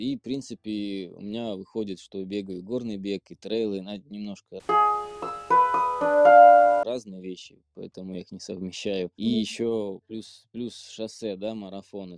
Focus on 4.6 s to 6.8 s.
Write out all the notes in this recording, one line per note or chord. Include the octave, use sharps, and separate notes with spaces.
G#4
E6
B4
D#6
D4
F5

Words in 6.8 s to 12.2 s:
разные вещи, поэтому я их не совмещаю, и еще плюс, плюс шоссе, да, марафоны.